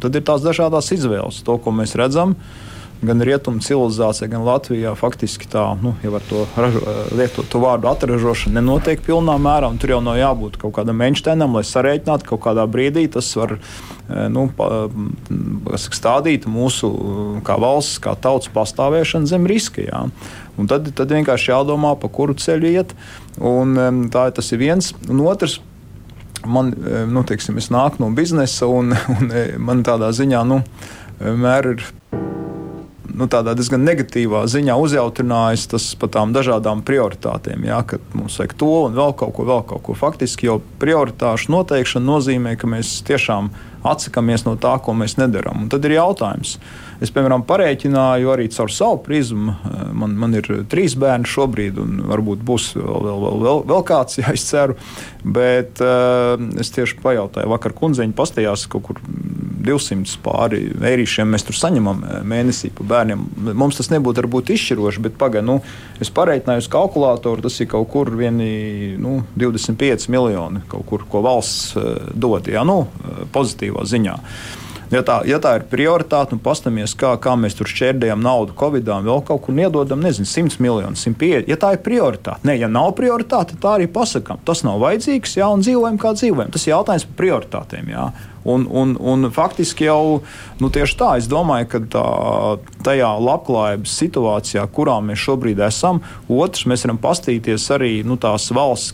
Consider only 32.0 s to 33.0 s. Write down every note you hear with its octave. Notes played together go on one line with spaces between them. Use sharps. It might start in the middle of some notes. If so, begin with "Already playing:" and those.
F#1 B1 E3 G3 A#4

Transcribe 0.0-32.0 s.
Un tad ir tās dažādas izvēles, to, ko mēs redzam. Uh, gan rietumu civilizācija, gan Latvijā faktiski tā, nu, jau ar to ražo, lietot to vārdu atražošana nenotiek pilnā mērā. Tur jau nav jābūt kaut kādam Einsteinam, lai sarēķinātu kaut kādā brīdī. Tas var eh, nu, stādīt mūsu kā valsts, kā tautas pastāvēšanu zem riska. Jā. Un tad, tad vienkārši jādomā, pa kuru ceļu iet. Un, tā, tas ir viens. Un otrs, man, nu, teiksim, es nāku no biznesa, un, un man tādā ziņā. Nu, vienmēr ir